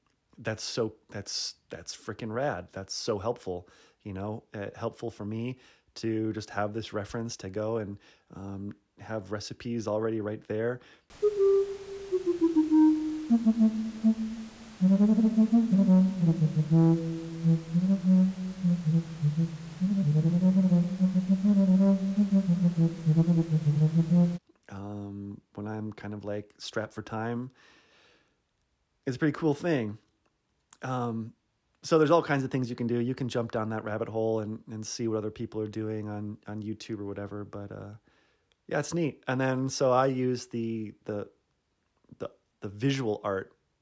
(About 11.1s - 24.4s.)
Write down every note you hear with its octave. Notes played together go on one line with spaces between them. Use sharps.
G#4
G4
F#4
F4
E4
D#4
D#4
A#3
A3
A3
A3
F#3
G3
G#3
A3
A#3
A3
A3
A#3
F#3
G3
F#3
F3
E3
D#3
D#3
E3
E3
F3
F#3
G3
F#3
F3
D#3
E3
D3
E3
F#3
G#3
G3
D3
D#3
E3
F3
F#3
G3
F#3
F3
F#3
F#3
G3
G#3
G3
F#3
G3
G#3
G3
F3
F3
E3
D#3
E3
F3
E3
D#3
D3
D3
D#3
E3
F3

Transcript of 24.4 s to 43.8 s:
um, when I'm kind of like strapped for time. It's a pretty cool thing. Um, so there's all kinds of things you can do. You can jump down that rabbit hole and, and see what other people are doing on, on YouTube or whatever. But uh, yeah, it's neat. And then so I use the the the the visual art